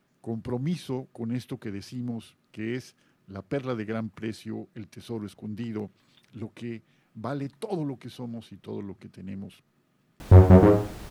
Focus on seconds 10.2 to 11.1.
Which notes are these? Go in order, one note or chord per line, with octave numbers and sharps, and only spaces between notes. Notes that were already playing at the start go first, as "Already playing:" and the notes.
F#2
F#2
G#2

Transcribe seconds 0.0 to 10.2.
compromiso con esto que decimos que es la perla de gran precio, el tesoro escondido, lo que vale todo lo que somos y todo lo que tenemos